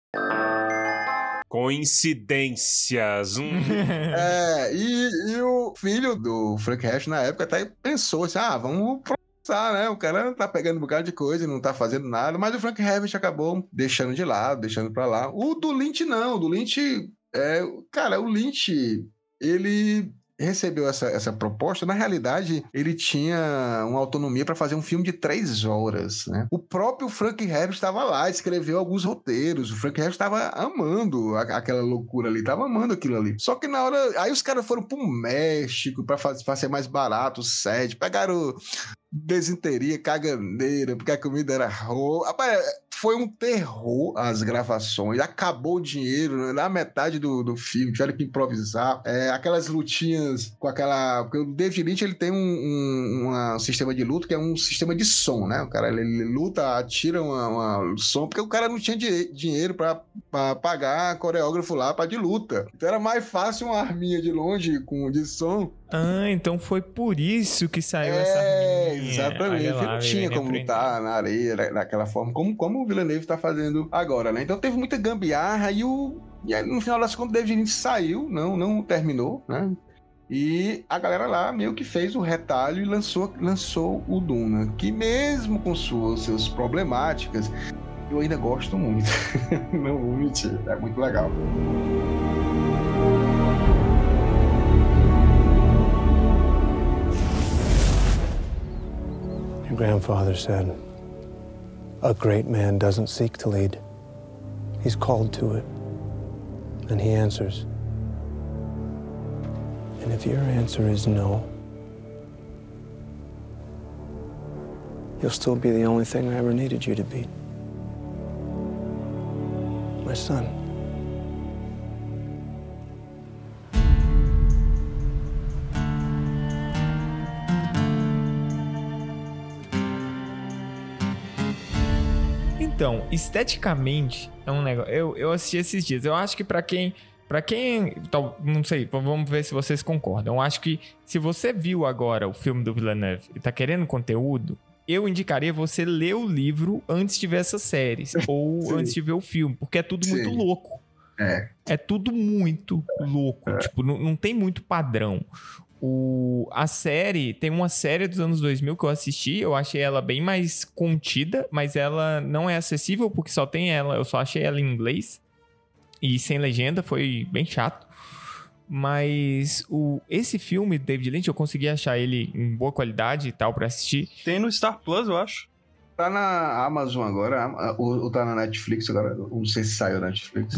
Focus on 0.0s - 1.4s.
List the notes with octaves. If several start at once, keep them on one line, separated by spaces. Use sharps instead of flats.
G1 D#6 G6 A6
A2 A6
G#6 C7
G#5 A6
C4